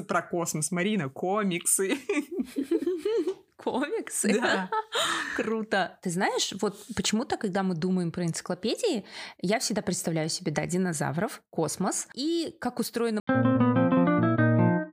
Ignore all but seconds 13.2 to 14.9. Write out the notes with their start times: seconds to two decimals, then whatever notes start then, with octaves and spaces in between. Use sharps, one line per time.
13.29 C4
13.34 A#2
13.45 C4
13.55 A#2
13.60 B3
13.76 F3 C4
13.92 C4
13.97 F3
14.07 D4
14.18 A#2
14.23 E4
14.38 A#2 D#4
14.59 F3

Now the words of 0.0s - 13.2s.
про космос. Марина, комиксы. комиксы. Да. Круто. Ты знаешь, вот почему-то, когда мы думаем про энциклопедии, я всегда представляю себе, да, динозавров, космос и как устроено